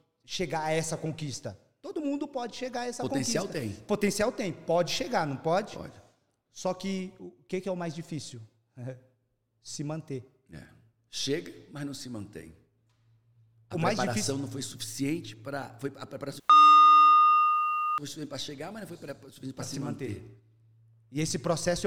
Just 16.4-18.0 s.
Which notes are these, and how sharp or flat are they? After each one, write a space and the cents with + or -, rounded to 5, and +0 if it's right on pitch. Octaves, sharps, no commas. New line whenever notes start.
D#6 -25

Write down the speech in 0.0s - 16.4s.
chegar a essa conquista? Todo mundo pode chegar a essa Potencial conquista. Potencial tem. Potencial tem. Pode chegar, não pode? Pode. Só que o que, que é o mais difícil? se manter. É. Chega, mas não se mantém. A o preparação difícil... não foi suficiente para. A preparação